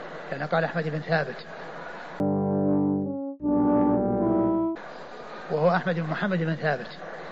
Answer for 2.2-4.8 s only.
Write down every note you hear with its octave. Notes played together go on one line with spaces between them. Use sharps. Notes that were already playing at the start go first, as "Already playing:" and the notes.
Already playing: G2 D3 G3
D4
C#4
B1 A#2 G3 B3 D4
E4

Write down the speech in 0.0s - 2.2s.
لأنه قال أحمد بن ثابت.